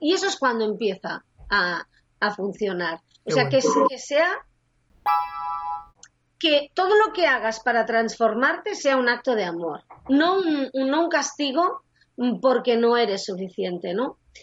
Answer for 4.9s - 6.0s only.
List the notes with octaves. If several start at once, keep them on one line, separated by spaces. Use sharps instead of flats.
G#5 B5 D6 E6